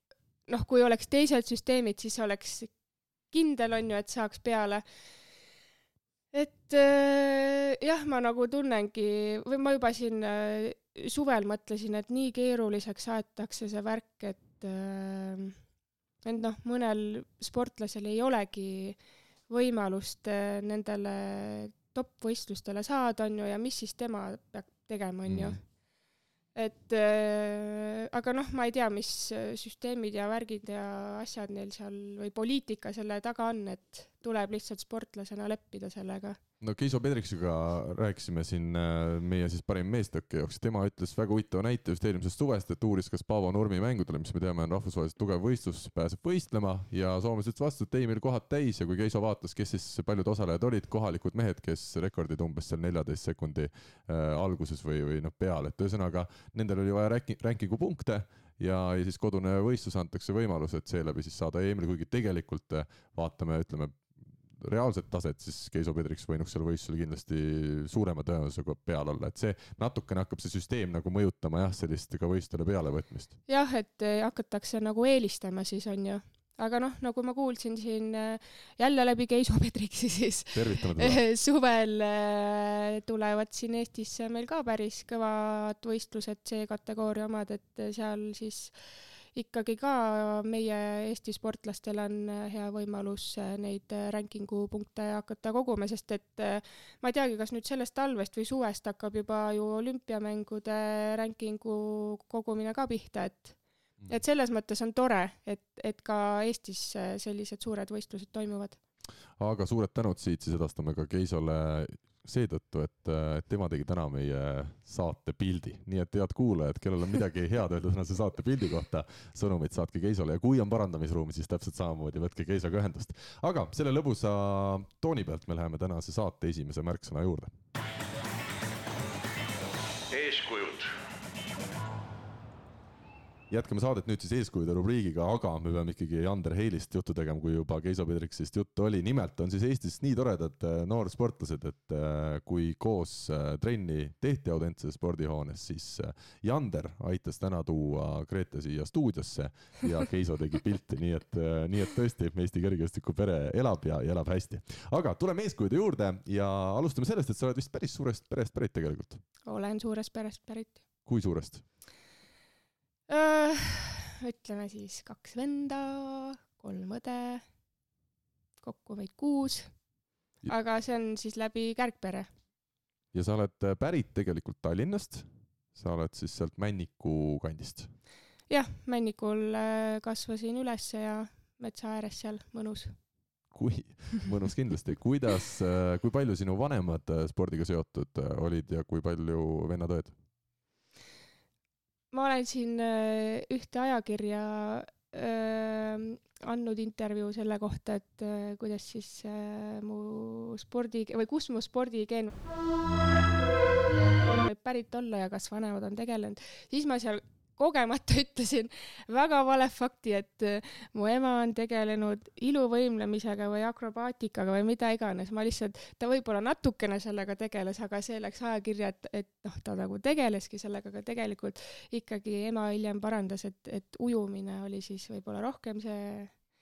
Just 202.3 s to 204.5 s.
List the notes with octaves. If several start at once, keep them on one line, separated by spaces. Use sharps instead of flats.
E4
F2 E5 E6 G#6
B4 C5
G#2 D#4 C6 F#6 G6
A#3 F4 D6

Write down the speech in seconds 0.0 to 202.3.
noh, kui oleks teised süsteemid, siis oleks kindel, on ju, et saaks peale. et äh, jah, ma nagu tunnengi või ma juba siin äh, suvel mõtlesin, et nii keeruliseks aetakse see värk, et et noh, mõnel sportlasel ei olegi äh, võimalust äh, nendele top-võistlustele saada, on ju, ja mis siis tema peab tegema, on ju. Mm. et äh, aga noh, ma ei tea, mis äh, süsteemid ja värgid ja asjad neil seal või poliitika selle taga on, et tuleb lihtsalt sportlasena leppida sellega no Keiso Pedriksiga rääkisime siin äh, meie siis parim meestõkke jaoks, tema ütles väga huvitava näite just eelmisest suvest, et uuris, kas Paavo Nurmi mängudele, mis me teame, on rahvusvaheliselt tugev võistlus, pääseb võistlema ja soomlased ütlesid vastu, et ei, meil kohad täis ja kui Keiso vaatas, kes siis paljud osalejad olid, kohalikud mehed, kes rekordid umbes seal neljateist sekundi äh, alguses või, või noh, peal, et ühesõnaga nendel oli vaja ranking, ranking'u punkte ja, ja siis kodune võistlus antakse võimalus, et seeläbi siis saada EM-ile, kuigi tegelikult äh, vaatame, ütleme reaalset taset, siis Keiso Pedriks võinuks seal võistlusel kindlasti suurema tõenäosusega peal olla, et see natukene hakkab see süsteem nagu mõjutama jah, sellist ka võistlustele pealevõtmist. jah, et eh, hakatakse nagu eelistama siis on ju. Aga noh, nagu ma kuulsin siin eh, jälle läbi Keiso Pedriksi, siis suvel eh, tulevad siin Eestisse meil ka päris kõvad võistlused, C-kategooria omad, et seal siis ikkagi ka meie Eesti sportlastel on hea võimalus neid ranking'u punkte hakata koguma, sest et ma ei teagi, kas nüüd sellest talvest või suvest hakkab juba ju olümpiamängude ranking'u kogumine ka pihta, et mm. et selles mõttes on tore, et, et ka Eestis sellised suured võistlused toimuvad. aga suured tänud siit siis edastame ka Keisole seetõttu, et, tema tegi täna meie saate pildi, nii et head kuulajad, kellel on midagi head öelda tänase saate pildi kohta, sõnumit saatke Keisole ja kui on parandamisruumi, siis täpselt samamoodi võtke Keisaga ühendust. aga selle lõbusa tooni pealt me läheme tänase saate esimese märksõna juurde. eeskujud jätkame saadet nüüd siis eeskujude rubriigiga, aga me peame ikkagi Ander Heilist juttu tegema, kui juba Keiso Pedriksist juttu oli. nimelt on siis Eestis nii toredad äh, noorsportlased, et äh, kui koos äh, trenni tehti Audentses spordihoones, siis Jander aitas täna tuua Grete siia stuudiosse ja Keiso tegi pilti, nii et, nii et tõesti Eesti kergejõustiku pere elab ja, ja elab hästi. aga tuleme eeskujude juurde ja alustame sellest, et sa oled vist päris suurest perest pärit tegelikult. olen suurest perest pärit. kui suurest? Ütleme siis kaks venda, kolm õde, kokku vaid kuus. aga see on siis läbi kärgpere. ja sa oled äh, pärit tegelikult Tallinnast, sa oled siis sealt Männiku kandist? jah, Männikul äh, kasvasin üles ja metsa ääres seal, mõnus kui mõnus kindlasti, kuidas, äh, kui palju sinu vanemad spordiga seotud olid ja kui palju vennad-õed? Ma olen siin äh, ühte ajakirja äh, andnud intervjuu selle kohta, et äh, kuidas siis äh, mu spordi või kust mu spordigeen